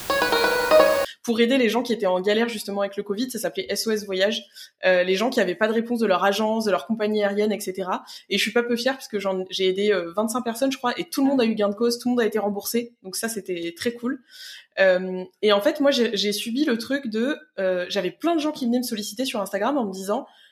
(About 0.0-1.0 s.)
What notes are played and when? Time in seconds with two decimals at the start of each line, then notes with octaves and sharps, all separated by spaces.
0.10 C#5
0.22 B4
0.32 A#4
0.44 B4
0.71 D#5
0.80 C#5